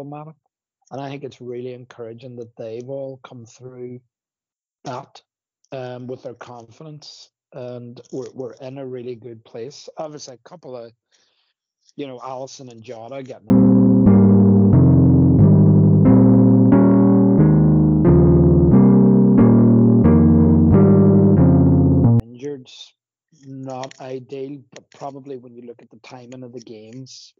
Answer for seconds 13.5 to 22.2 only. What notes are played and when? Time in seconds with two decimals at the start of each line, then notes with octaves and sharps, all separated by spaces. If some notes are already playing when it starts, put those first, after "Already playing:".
Already playing: A#2 G3 C4
14.06 G#2 G3 A#3
14.73 F2 C3 D#3
15.39 G#2 D#3 G3
16.05 A#2 G3 C4
16.72 A#2 G3 C#4
17.38 D#2 D#3 G#3
18.05 D#2 C#3 F3
18.71 C3 G3 A#3
19.38 A#2 G3 A#3 C#4
20.04 F2 D#3 A#3
20.71 G#2 D#3 G3
21.37 F2 C#3 F3
22.04 A#2